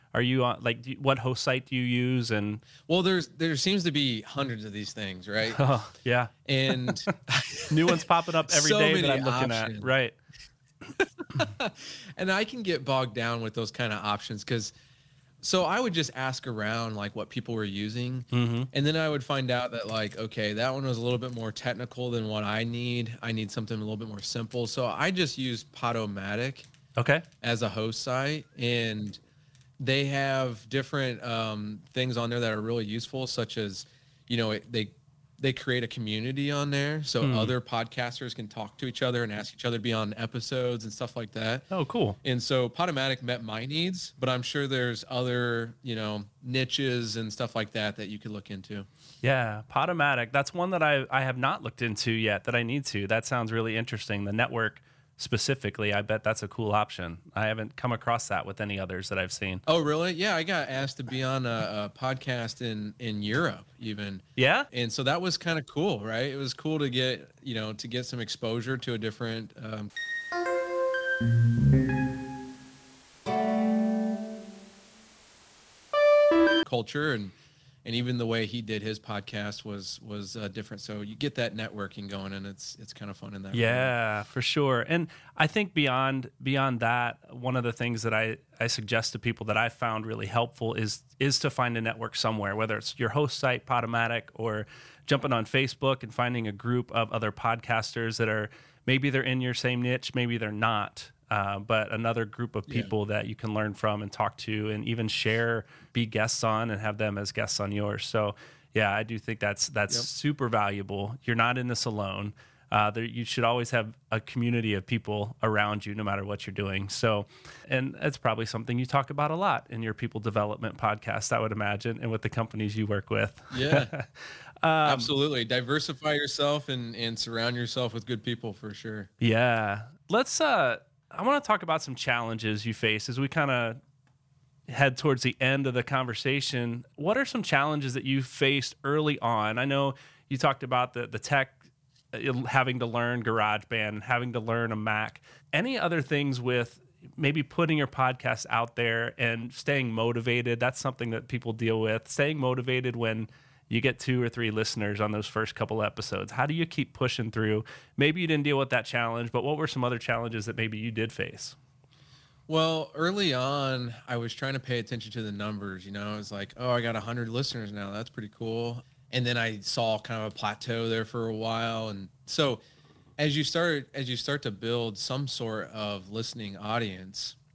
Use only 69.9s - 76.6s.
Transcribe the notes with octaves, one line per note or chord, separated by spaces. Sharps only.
A#6
F4
C5
G6
A#2
C#2
C3
G#5
G3 A3 F#4
D5
E4
G6